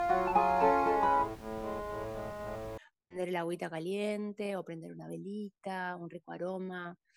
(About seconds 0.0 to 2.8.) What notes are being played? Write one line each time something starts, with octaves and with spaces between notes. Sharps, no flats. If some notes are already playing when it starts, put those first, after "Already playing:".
Already playing: F4
F#3 F#4 F#5
A5
F4 G#4 G#5
C#4 A4 A5
G#3 A4 A5
B4 B5
A2
A2
G#3
A2
G#3
A2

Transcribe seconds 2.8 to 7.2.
prender el agüita caliente o prender una velita, un rico aroma,